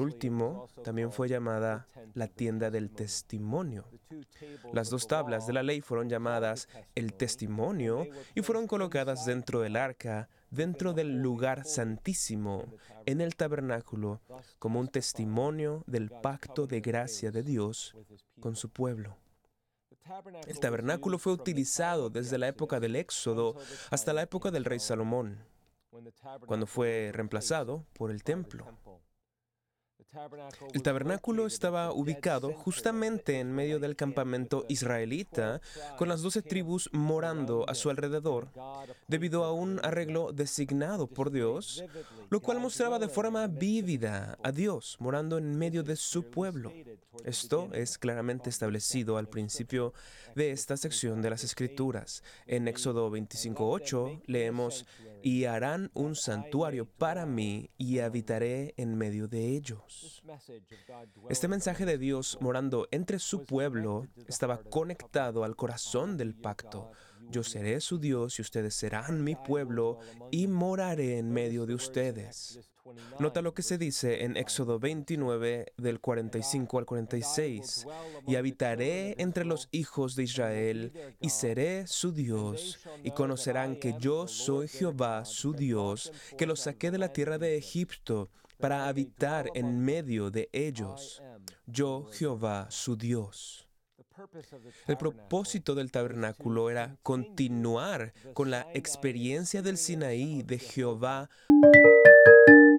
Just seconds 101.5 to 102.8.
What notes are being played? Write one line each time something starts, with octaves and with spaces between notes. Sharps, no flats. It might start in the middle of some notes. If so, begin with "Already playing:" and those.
Already playing: D4
D5
B6
A#4
D5 A6
A#4 G#6
D4 A6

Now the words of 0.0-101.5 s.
último, también fue llamada la tienda del testimonio. Las dos tablas de la ley fueron llamadas el testimonio y fueron colocadas dentro del arca, dentro del lugar santísimo, en el tabernáculo, como un testimonio del pacto de gracia de Dios con su pueblo. El tabernáculo fue utilizado desde la época del Éxodo hasta la época del rey Salomón, cuando fue reemplazado por el templo. El tabernáculo estaba ubicado justamente en medio del campamento israelita, con las doce tribus morando a su alrededor, debido a un arreglo designado por Dios, lo cual mostraba de forma vívida a Dios morando en medio de su pueblo. Esto es claramente establecido al principio de esta sección de las Escrituras. En Éxodo 25.8 leemos, y harán un santuario para mí y habitaré en medio de ellos. Este mensaje de Dios morando entre su pueblo estaba conectado al corazón del pacto. Yo seré su Dios y ustedes serán mi pueblo y moraré en medio de ustedes. Nota lo que se dice en Éxodo 29 del 45 al 46. Y habitaré entre los hijos de Israel y seré su Dios y conocerán que yo soy Jehová su Dios, que los saqué de la tierra de Egipto para habitar en medio de ellos. Yo Jehová su Dios. El propósito del tabernáculo era continuar con la experiencia del Sinaí de Jehová